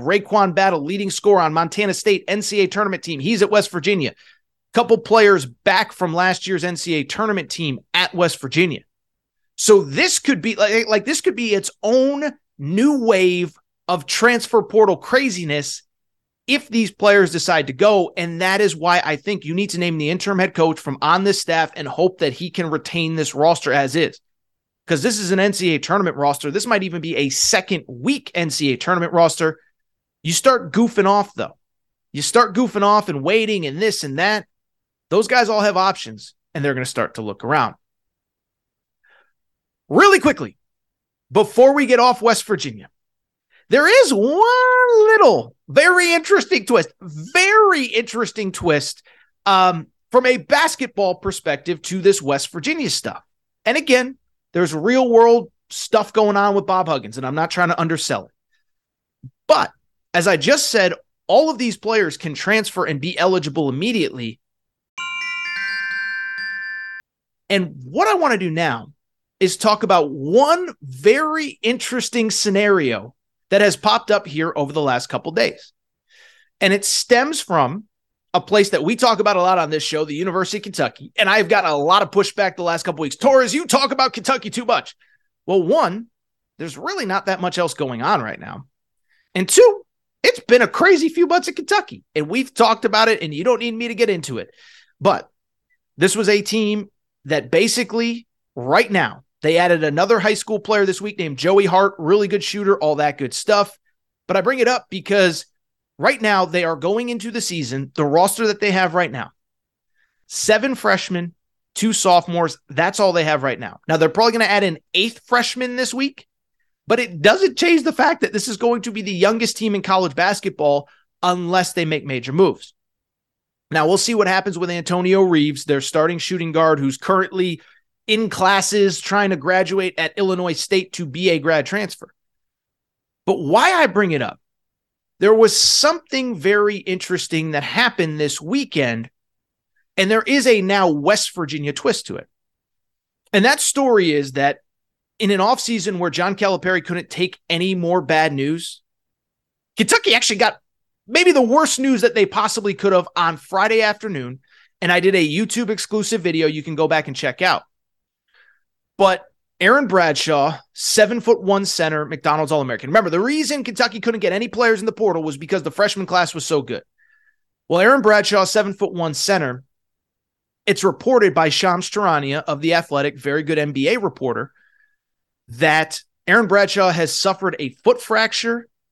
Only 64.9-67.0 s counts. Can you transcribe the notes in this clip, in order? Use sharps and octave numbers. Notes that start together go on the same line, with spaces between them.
C6 F6 D7 F7
B6 D7
A6 C7
G6 B6
A6
A6
G6
A6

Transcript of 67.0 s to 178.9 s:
And what I want to do now is talk about one very interesting scenario that has popped up here over the last couple days. And it stems from a place that we talk about a lot on this show, the University of Kentucky. And I've got a lot of pushback the last couple weeks. Torres, you talk about Kentucky too much. Well, one, there's really not that much else going on right now. And two, it's been a crazy few months in Kentucky. And we've talked about it, and you don't need me to get into it. But this was a team that basically, right now, they added another high school player this week named Joey Hart, really good shooter, all that good stuff. But I bring it up because right now they are going into the season, the roster that they have right now, seven freshmen, two sophomores. That's all they have right now. Now they're probably going to add an eighth freshman this week, but it doesn't change the fact that this is going to be the youngest team in college basketball unless they make major moves. Now we'll see what happens with Antonio Reeves, their starting shooting guard, who's currently in classes trying to graduate at Illinois State to be a grad transfer. But why I bring it up, there was something very interesting that happened this weekend, and there is a now West Virginia twist to it. And that story is that in an offseason where John Calipari couldn't take any more bad news, Kentucky actually got maybe the worst news that they possibly could have on Friday afternoon. And I did a YouTube exclusive video you can go back and check out. But Aaron Bradshaw, seven foot one center, McDonald's All American. Remember, the reason Kentucky couldn't get any players in the portal was because the freshman class was so good. Well, Aaron Bradshaw, seven foot one center, it's reported by Shams Charania of The Athletic, very good NBA reporter, that Aaron Bradshaw has suffered a foot fracture